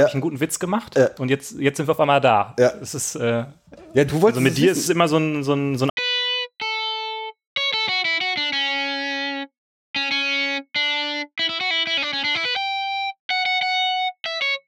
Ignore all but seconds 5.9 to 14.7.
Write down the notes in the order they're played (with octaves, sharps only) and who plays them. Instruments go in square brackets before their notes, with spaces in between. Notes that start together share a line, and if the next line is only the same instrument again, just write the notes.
[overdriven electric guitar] B4
A4
C#5
A4
F#4
E4
F#4
D4
C#4
C#4
C#4
D4
E4
E4
F#4
E4
E4
C#4
D4
C#4
D4
E4
B4
G5
F#5
F#5
F#5
E5
C#5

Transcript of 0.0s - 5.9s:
habe ich einen guten Witz gemacht. Ja. Und jetzt, jetzt sind wir auf einmal da. Ja. Es ist, äh, ja, du wolltest also mit dir ist es immer so ein, so, ein, so ein